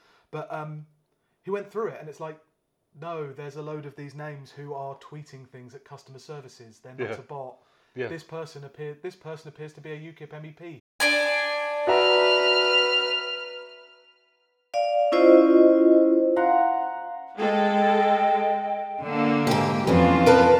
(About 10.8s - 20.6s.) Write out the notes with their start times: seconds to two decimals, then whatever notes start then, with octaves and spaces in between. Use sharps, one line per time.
11.00 D4 D5 G#5
11.87 F#4 B4 E5 A#5 F6
14.74 D5 F5
15.12 C#4 E4 F4 C5 D#5
16.36 F5 F#5 A#5 C6
17.38 G#3 A4 D#5 G5
19.01 D3 A#3
19.47 G#2 G4
19.87 F2 E3 C#4 F4
20.26 A#4 B4 A5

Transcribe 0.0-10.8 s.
But um, he went through it, and it's like, no, there's a load of these names who are tweeting things at customer services. They're not Yeah. a bot. Yeah. This person appear. This person appears to be a UKIP MEP